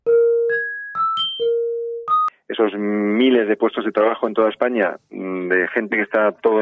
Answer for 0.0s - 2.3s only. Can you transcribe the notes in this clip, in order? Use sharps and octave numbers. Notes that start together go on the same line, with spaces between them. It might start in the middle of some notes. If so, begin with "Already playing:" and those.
A#4
G#6
E6
G7
A#4
D#6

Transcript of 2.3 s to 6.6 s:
esos miles de puestos de trabajo en toda España, mm, de gente que está todo